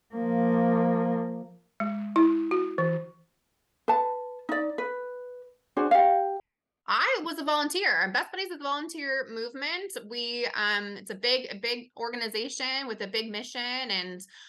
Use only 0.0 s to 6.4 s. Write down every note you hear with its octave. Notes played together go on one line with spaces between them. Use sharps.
F3 A#3
G#3
E4
F#4
E3
B4 A5
D#4 D5
B4
D4 F#4 G#4 C5
G4 F5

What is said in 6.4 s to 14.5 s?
I was a volunteer. Best Buddies is a volunteer movement. We um it's a big a big organization with a big mission and